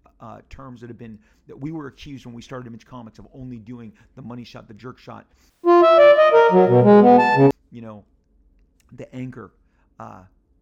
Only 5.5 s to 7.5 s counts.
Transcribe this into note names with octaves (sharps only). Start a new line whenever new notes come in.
F4
E5
D5
D#5
A#4
F#3
B2
G#3
B3
A5
C#3